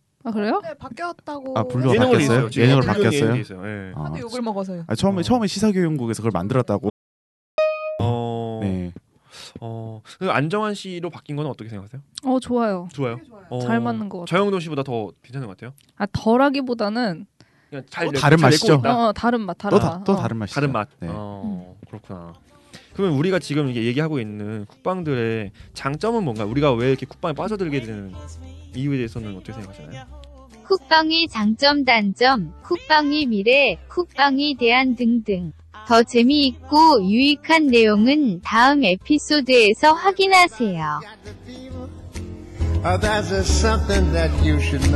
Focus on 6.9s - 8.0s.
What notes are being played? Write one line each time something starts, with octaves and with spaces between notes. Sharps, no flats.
D#5